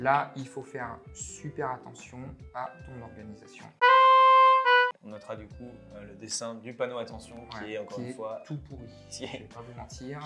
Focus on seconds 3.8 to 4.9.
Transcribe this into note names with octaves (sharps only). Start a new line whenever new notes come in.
B4
C5
B4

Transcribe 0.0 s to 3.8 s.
Là, il faut faire super attention à ton organisation.